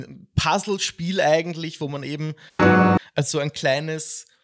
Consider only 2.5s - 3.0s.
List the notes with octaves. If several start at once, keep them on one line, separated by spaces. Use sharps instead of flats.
G#2 F#3 B3 D4 F#4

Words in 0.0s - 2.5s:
Puzzle-Spiel eigentlich, wo man eben